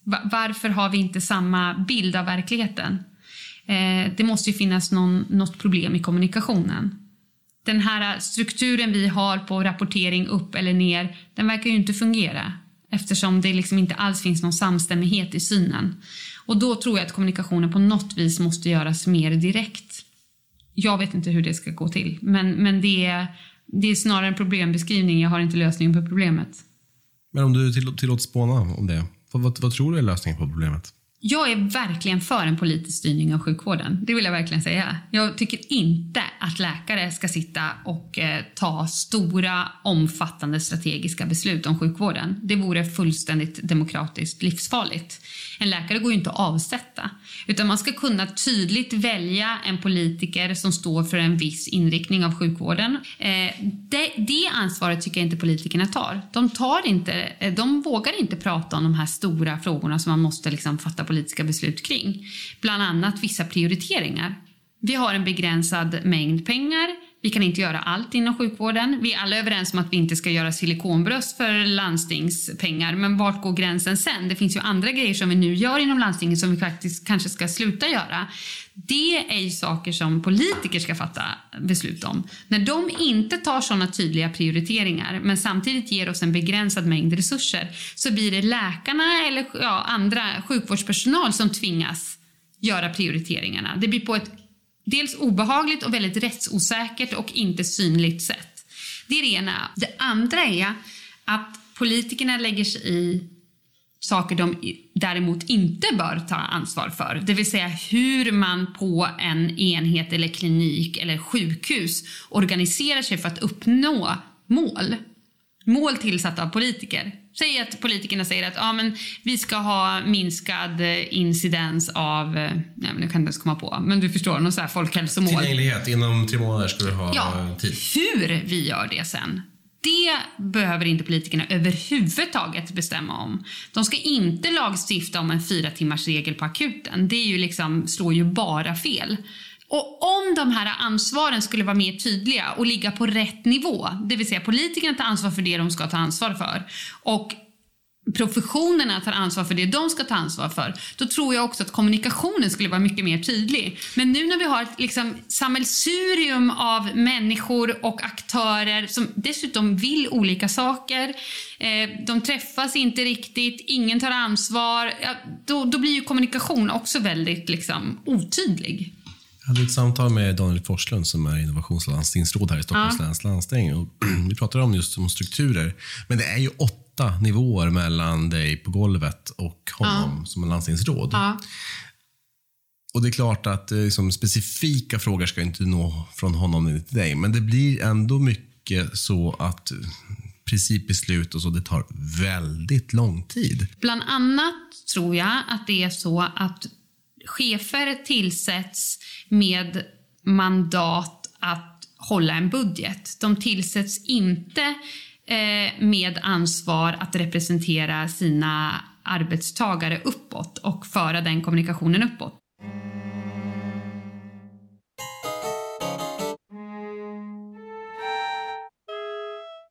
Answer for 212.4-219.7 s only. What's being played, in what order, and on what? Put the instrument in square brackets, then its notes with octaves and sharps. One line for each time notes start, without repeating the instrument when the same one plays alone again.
[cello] G#2 G3
[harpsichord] C5 G#5 A#5 B5
D#4 G#4 B4 F5
F#4 A4 D#5 E5
C#3 F3 C#4 D#4 B4 C#5
C#4 D#4 F4 G#4
G3 D4 G4 A4 E5
[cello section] G#3
A4
[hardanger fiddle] G5 A#5
[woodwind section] G#4 [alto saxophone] E5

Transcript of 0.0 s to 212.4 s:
Varför har vi inte samma bild av verkligheten? Eh, det måste ju finnas någon, något problem i kommunikationen. Den här strukturen vi har på rapportering upp eller ner, den verkar ju inte fungera eftersom det liksom inte alls finns någon samstämmighet i synen. Och då tror jag att kommunikationen på något vis måste göras mer direkt. Jag vet inte hur det ska gå till, men, men det, är, det är snarare en problembeskrivning, jag har inte lösningen på problemet. Men om du tillåts spåna om det, vad, vad, vad tror du är lösningen på problemet? Jag är verkligen för en politisk styrning av sjukvården. Det vill jag verkligen säga. Jag tycker inte att läkare ska sitta och eh, ta stora, omfattande strategiska beslut om sjukvården. Det vore fullständigt demokratiskt livsfarligt. En läkare går ju inte att avsätta, utan man ska kunna tydligt välja en politiker som står för en viss inriktning av sjukvården. Eh, det, det ansvaret tycker jag inte politikerna tar. De, tar inte, eh, de vågar inte prata om de här stora frågorna som man måste liksom fatta politiska beslut kring. Bland annat vissa prioriteringar. Vi har en begränsad mängd pengar. Vi kan inte göra allt inom sjukvården. Vi är alla överens om att vi inte ska göra silikonbröst för landstingspengar, men vart går gränsen sen? Det finns ju andra grejer som vi nu gör inom landstingen som vi faktiskt kanske ska sluta göra. Det är ju saker som politiker ska fatta beslut om. När de inte tar sådana tydliga prioriteringar, men samtidigt ger oss en begränsad mängd resurser, så blir det läkarna eller ja, andra sjukvårdspersonal som tvingas göra prioriteringarna. Det blir på ett dels obehagligt och väldigt rättsosäkert och inte synligt sätt. Det är det ena. Det andra är att politikerna lägger sig i saker de däremot inte bör ta ansvar för. Det vill säga hur man på en enhet eller klinik eller sjukhus organiserar sig för att uppnå mål. Mål tillsatta av politiker. Säg att politikerna säger att ja, men vi ska ha minskad incidens av, nej, men nu kan jag inte ens komma på, men du förstår, någon så här folkhälsomål. Tillgänglighet, inom tre månader ska du ha ja, tid. Hur vi gör det sen, det behöver inte politikerna överhuvudtaget bestämma om. De ska inte lagstifta om en fyra timmars regel på akuten. Det är ju liksom, slår ju bara fel. Och om de här ansvaren skulle vara mer tydliga och ligga på rätt nivå, det vill säga politikerna tar ansvar för det de ska ta ansvar för och professionerna tar ansvar för det de ska ta ansvar för, då tror jag också att kommunikationen skulle vara mycket mer tydlig. Men nu när vi har ett liksom, sammelsurium av människor och aktörer som dessutom vill olika saker, eh, de träffas inte riktigt, ingen tar ansvar, ja, då, då blir ju kommunikation också väldigt liksom, otydlig. Jag hade ett samtal med Daniel Forslund som är innovationslandstingsråd här i Stockholms ja. läns landsting. Och vi pratade om just om strukturer. Men det är ju åtta nivåer mellan dig på golvet och honom ja. som är landstingsråd. Ja. Och det är klart att liksom, specifika frågor ska inte nå från honom till dig. Men det blir ändå mycket så att principbeslut och så, det tar väldigt lång tid. Bland annat tror jag att det är så att chefer tillsätts med mandat att hålla en budget. De tillsätts inte eh, med ansvar att representera sina arbetstagare uppåt och föra den kommunikationen uppåt.